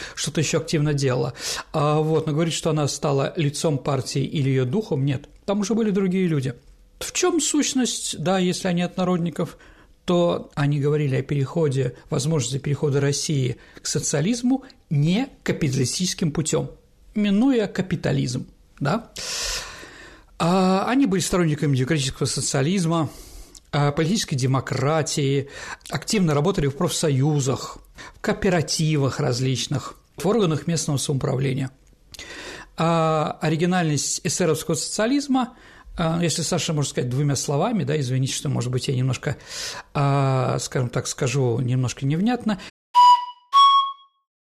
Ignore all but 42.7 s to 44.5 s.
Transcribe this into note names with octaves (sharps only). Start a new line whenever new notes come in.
B5
C#6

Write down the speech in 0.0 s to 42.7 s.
что-то еще активно делала. А вот, но говорит, что она стала лицом партии или ее духом, нет, там уже были другие люди. В чем сущность, да, если они от народников, то они говорили о переходе, возможности перехода России к социализму не капиталистическим путем, минуя капитализм, да. А они были сторонниками демократического социализма, политической демократии, активно работали в профсоюзах, в кооперативах различных, в органах местного самоуправления. А оригинальность эсеровского социализма а, если Саша может сказать двумя словами, да, извините, что, может быть, я немножко, а, скажем так, скажу немножко невнятно,